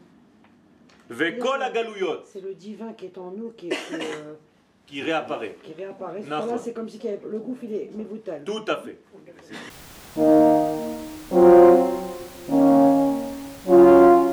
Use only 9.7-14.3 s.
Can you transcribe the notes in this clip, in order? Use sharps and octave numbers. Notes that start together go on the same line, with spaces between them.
D#3 A#3 D#4
F#3 C4 F4
D#3 A#3 C#4
F#3 C#4 F4